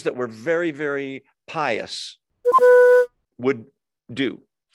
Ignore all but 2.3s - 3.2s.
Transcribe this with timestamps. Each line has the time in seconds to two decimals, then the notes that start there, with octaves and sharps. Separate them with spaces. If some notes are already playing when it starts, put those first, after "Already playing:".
2.45 B4
2.53 C6
2.60 B4